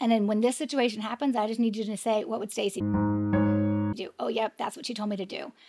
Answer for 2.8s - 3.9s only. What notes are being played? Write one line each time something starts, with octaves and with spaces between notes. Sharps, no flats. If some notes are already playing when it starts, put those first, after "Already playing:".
Already playing: G#2
G#2
G#2 C#5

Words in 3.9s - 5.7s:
do? Oh, yep, that's what she told me to do.